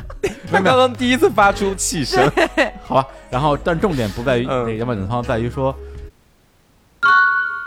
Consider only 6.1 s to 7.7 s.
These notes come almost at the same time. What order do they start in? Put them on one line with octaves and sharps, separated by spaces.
F6 C#6 F#6